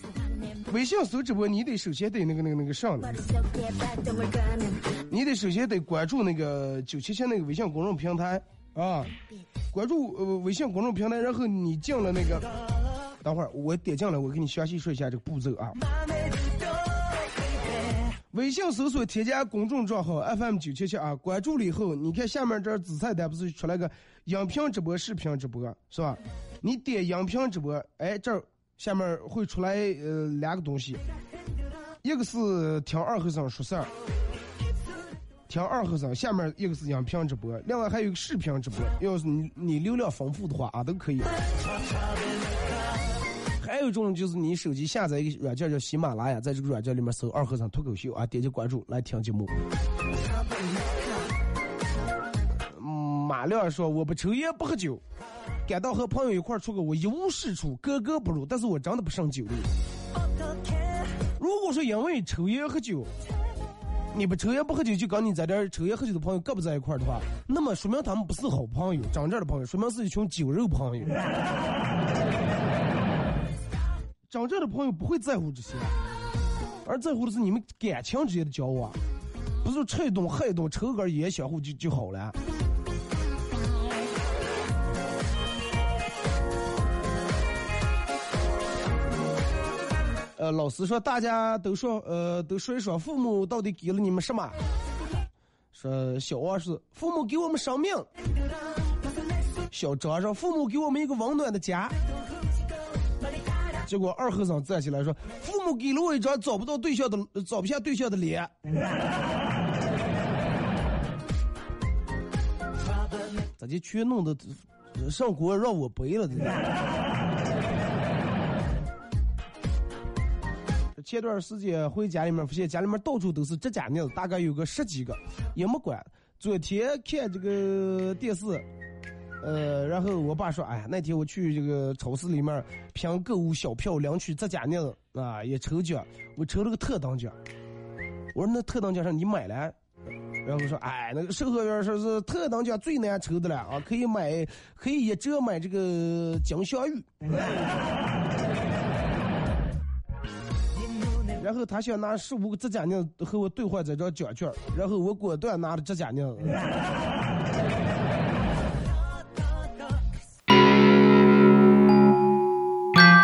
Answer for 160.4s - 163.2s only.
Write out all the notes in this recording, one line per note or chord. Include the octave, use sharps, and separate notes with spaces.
G#3 C#4 F#4 B5
F#4
G#5
F3 D6 G6 B6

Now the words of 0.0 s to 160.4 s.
微信搜直播，你得首先得那个那个那个上的，你得首先得关注那个九七七那个微信公众平台啊，关注呃微信公众平台，然后你进了那个，等会儿我点进来，我给你详细说一下这个步骤啊。微信搜索添加公众账号 FM 九七七啊，关注了以后，你看下面这紫菜单不是出来个 音频直播、视频直播是吧？你点音频直播，哎，这儿下面会出来呃两个东西，一个是听二和尚说事儿，听二和尚，下面一个是音频直播，另外还有一个视频直播，要是你你流量丰富的话啊，都可以。还有一种就是你手机下载一个软件叫喜马拉雅，在这个软件里面搜“二和尚脱口秀”啊，点击关注来听节目。马亮说：“我不抽烟不喝酒，感到和朋友一块出去，我一无是处，格格不入。但是我真的不胜酒力。如果说因为抽烟喝酒，你不抽烟不喝酒，就跟你在这抽烟喝酒的朋友搁不在一块的话，那么说明他们不是好朋友，真正的朋友，说明是一群酒肉朋友。”真正的朋友不会在乎这些，而在乎的是你们感情之间的交往，不是吃一顿喝一顿抽根烟相互就就好了。呃，老师说大家都说，呃，都说一说父母到底给了你们什么？说小王是父母给我们生命，小张说父母给我们一个温暖的家。结果二和尚站起来说：“父母给了我一张找不到对象的、找不下对象的脸。”咋就全弄得上锅让我背了？前段时间回家里面，发现家里面到处都是指甲镊子，大概有个十几个，也没管。昨天看这个电视。呃，然后我爸说，哎呀，那天我去这个超市里面凭购物小票领取指甲镊子啊，也抽奖，我抽了个特等奖。我说那特等奖上你买了？然后说，哎，那个售货员说是特等奖最难抽的了啊，可以买，可以一折买这个金镶玉。然后他想拿十五个指甲镊子和我兑换这张奖券，然后我果断拿了指甲镊